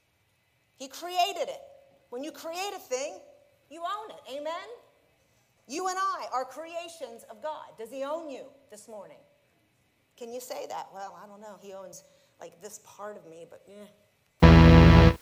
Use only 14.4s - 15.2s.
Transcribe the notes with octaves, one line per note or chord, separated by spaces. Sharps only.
A#1 E2 E3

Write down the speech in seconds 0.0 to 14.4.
He created it. When you create a thing, you own it. Amen? You and I are creations of God. Does He own you this morning? Can you say that? Well, I don't know. He owns like this part of me, but eh,